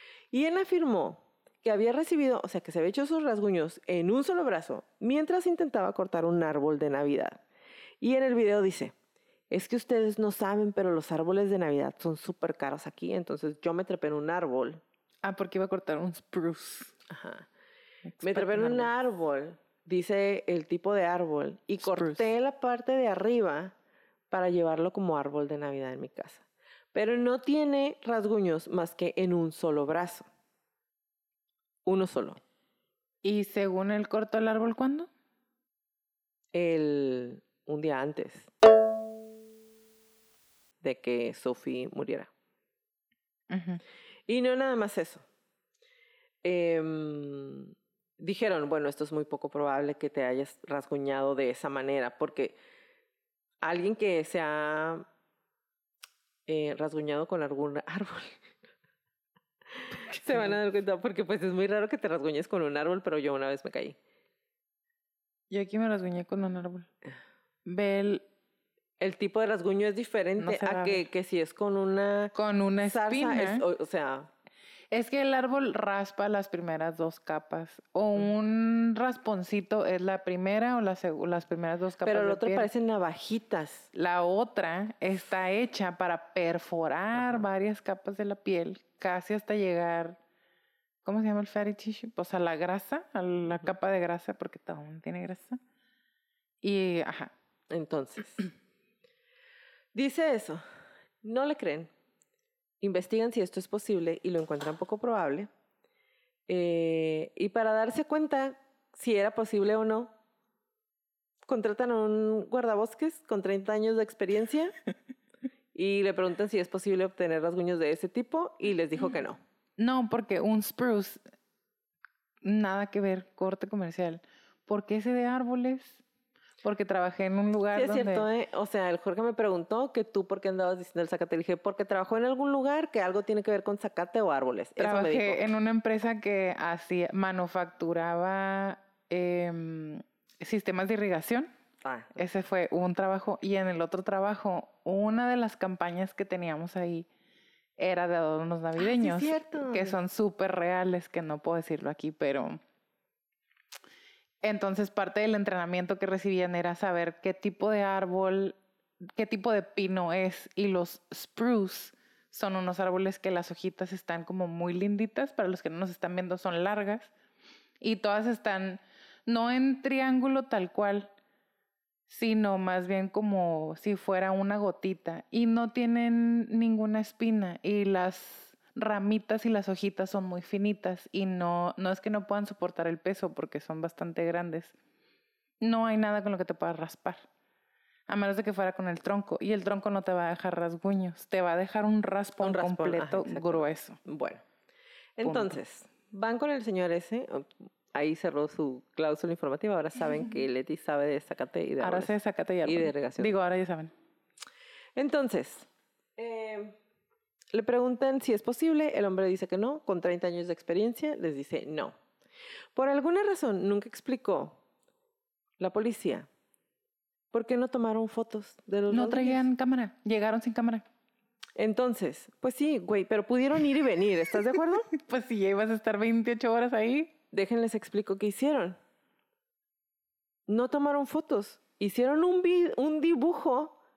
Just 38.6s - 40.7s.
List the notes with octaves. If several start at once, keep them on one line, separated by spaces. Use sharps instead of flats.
A3 C#5